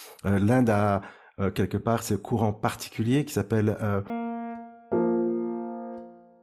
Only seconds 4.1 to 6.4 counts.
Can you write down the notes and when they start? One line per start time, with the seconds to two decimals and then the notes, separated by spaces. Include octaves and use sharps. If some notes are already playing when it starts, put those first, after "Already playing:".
Already playing: A#3
4.92 F3 A#3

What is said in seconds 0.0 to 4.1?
L'Inde a quelque part ce courant particulier qui s'appelle